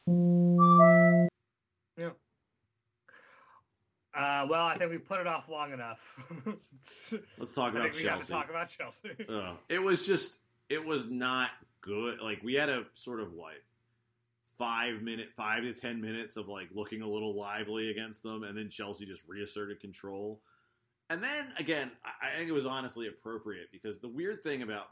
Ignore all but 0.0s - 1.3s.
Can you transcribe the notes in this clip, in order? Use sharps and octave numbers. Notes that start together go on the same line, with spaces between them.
F3
D6
E5